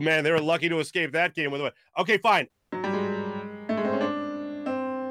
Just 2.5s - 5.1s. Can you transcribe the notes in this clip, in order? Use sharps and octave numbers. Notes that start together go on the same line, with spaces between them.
F#3
G3
G#3
A3
G#3
C4
C#4
D4
C4